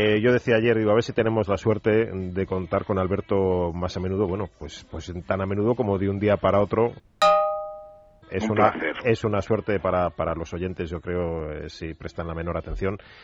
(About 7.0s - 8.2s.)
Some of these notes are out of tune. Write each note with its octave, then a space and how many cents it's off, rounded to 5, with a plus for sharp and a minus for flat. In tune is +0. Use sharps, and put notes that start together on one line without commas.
D#5 -20 G5 +40 D#6 +0